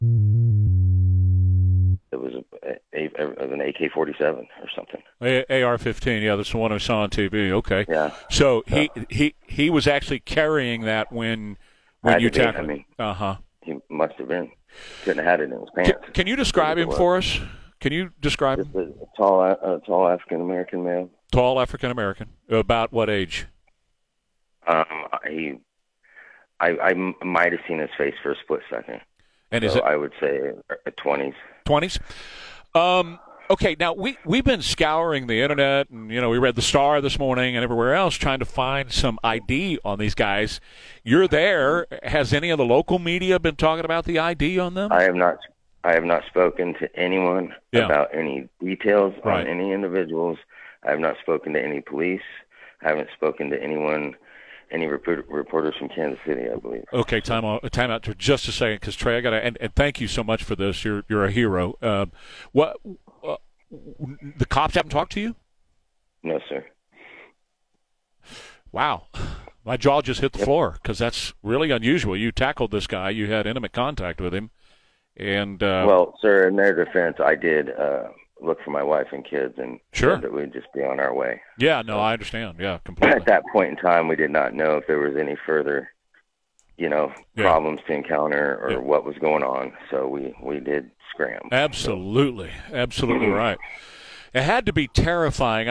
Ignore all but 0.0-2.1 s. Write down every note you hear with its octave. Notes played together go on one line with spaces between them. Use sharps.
A#2
G#2
A#2
G#2
F#2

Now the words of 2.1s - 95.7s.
It was a, a, a an AK-47 or something. A- AR-15. Yeah, that's the one I saw on TV. Okay. Yeah. So he he he was actually carrying that when when you tackled. I mean, uh huh. He must have been. Couldn't have had it in his pants. Can, can you describe him for us? Can you describe Just him? a tall, uh, tall African American male. Tall African American. About what age? Um, he, I, I might have seen his face for a split second. And so is it I would say twenties. twenties? Um, okay, now we we've been scouring the internet, and you know we read the Star this morning and everywhere else trying to find some ID on these guys. You're there. Has any of the local media been talking about the ID on them? I have not. I have not spoken to anyone Yeah. about any details Right. on any individuals. I have not spoken to any police. I haven't spoken to anyone, any report, reporters from Kansas City, I believe. Okay, time out. Time out for just a second, because Trey, I got to and, and thank you so much for this. You're you're a hero. Um, what uh, the cops haven't talked to you? No, sir. Wow, my jaw just hit the floor because that's really unusual. You tackled this guy. You had intimate contact with him, and uh, Well, sir, in their defense, I did uh, look for my wife and kids, and Sure. that we'd just be on our way. yeah, no, I understand. Yeah, completely. At that point in time, we did not know if there was any further, you know, Yeah. problems to encounter or Yeah. what was going on. So we we did scram. Absolutely, absolutely right. It had to be terrifying.